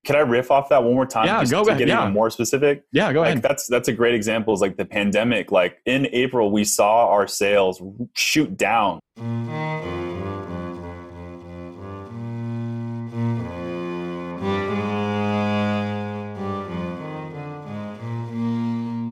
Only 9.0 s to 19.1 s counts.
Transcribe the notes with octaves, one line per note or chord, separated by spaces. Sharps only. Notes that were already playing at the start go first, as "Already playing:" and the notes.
A#2
D#3
F2 F3
G2
F2
F2
F2
F2
G2
A#2
A#2
F2 F3
G2 G3
G#2 G#3
G2 G3
F2 F3
D#3
D3
G#2 G#3
A#2 A#3
A#2 A#3